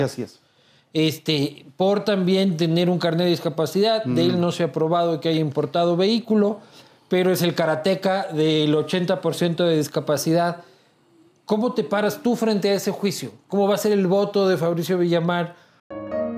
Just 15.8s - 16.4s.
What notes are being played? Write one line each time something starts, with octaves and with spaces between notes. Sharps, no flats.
G#2 C#5
C#5
A#3 D#5